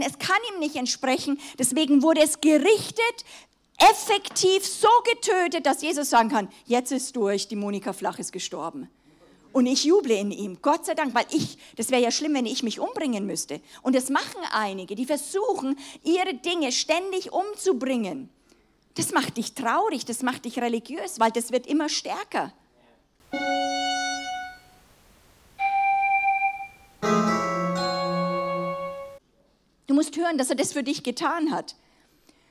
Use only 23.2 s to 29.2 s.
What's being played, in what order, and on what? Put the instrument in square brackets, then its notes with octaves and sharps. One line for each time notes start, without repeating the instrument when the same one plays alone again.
[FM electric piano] C#4 [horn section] F#5
[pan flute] G5
[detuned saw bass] F3 [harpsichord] G#3 A3 G4 [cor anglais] G#4
[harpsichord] E4 G4 [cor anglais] C#5
[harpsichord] F#5 G#5